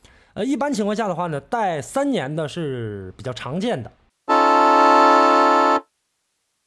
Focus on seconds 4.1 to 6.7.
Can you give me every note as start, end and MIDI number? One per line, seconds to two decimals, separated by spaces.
4.29 5.76 61
4.29 5.76 63
4.29 5.76 65
4.29 5.76 69
4.29 5.76 81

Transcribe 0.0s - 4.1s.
呃，一般情况下的话呢，贷三年的是比较常见的